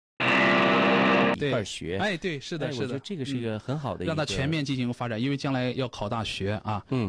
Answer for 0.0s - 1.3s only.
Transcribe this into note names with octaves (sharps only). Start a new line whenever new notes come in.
C2 A#2